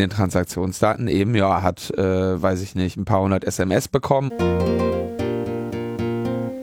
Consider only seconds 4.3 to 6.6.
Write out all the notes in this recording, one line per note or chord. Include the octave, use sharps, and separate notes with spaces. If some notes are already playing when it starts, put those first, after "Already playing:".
Already playing: A#3
F2 F4 A#4
G4 C5
A#3
G4 C5
A#3
A#2 D4 G4
A#2
A#2
A#2
C4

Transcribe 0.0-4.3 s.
den Transaktionsdaten eben, ja, hat, äh, weiß ich nicht, ein paar hundert SMS bekommen